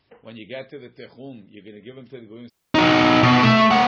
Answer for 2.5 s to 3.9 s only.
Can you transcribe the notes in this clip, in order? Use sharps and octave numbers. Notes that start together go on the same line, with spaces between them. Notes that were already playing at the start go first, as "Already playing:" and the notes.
D#4 F#4
B2
A3
A#3 F#5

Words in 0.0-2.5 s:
when you get to the techum, you're going to give him to the goyim and